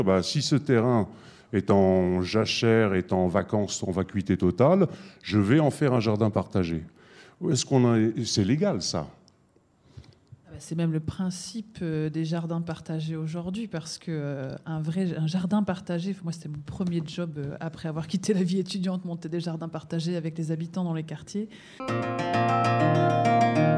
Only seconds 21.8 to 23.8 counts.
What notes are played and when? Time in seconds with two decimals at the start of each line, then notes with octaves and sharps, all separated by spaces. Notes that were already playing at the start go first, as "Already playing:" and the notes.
Already playing: C4
21.88 A#2
22.02 A#2
22.19 F3
22.33 A#2
22.48 C4
22.64 A#2
22.80 D#3
22.95 F4
23.10 F4
23.25 A#3
23.41 A#3
23.55 D#3